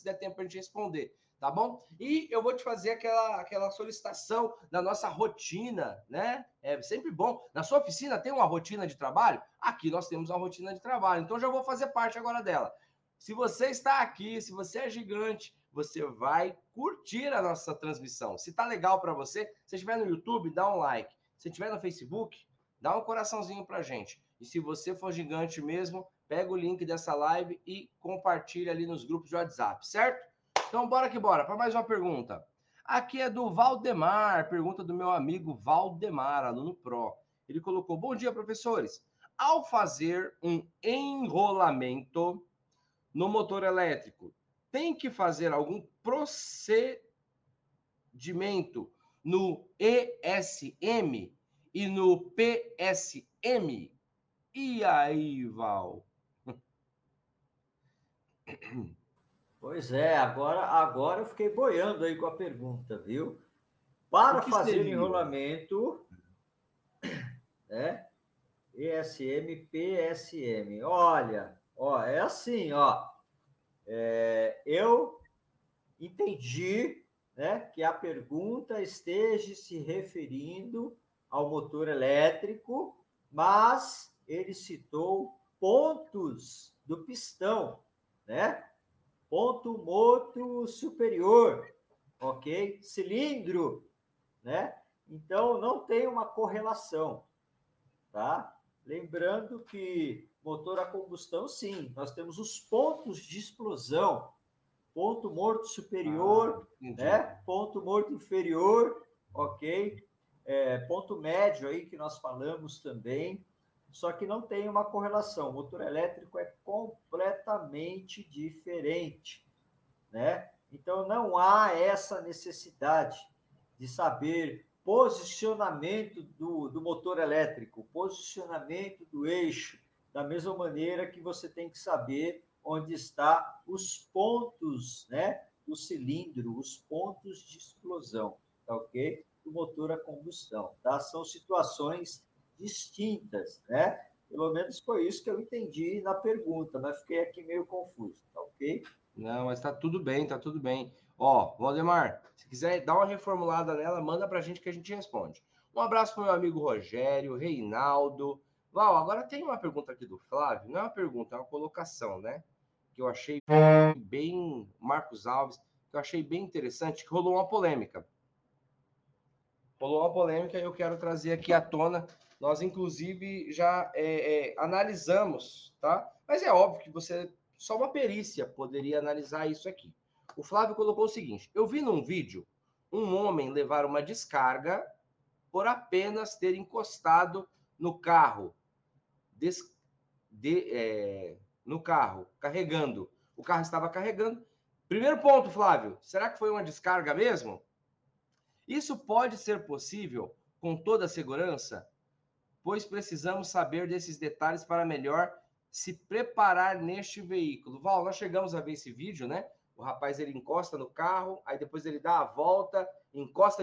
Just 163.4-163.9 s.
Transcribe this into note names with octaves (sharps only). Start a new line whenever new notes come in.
D#3